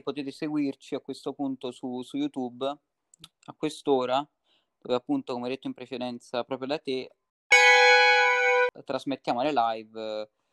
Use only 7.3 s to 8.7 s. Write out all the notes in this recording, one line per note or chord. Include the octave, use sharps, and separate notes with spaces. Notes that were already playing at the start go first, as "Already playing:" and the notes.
B4 G5 G#5 C#7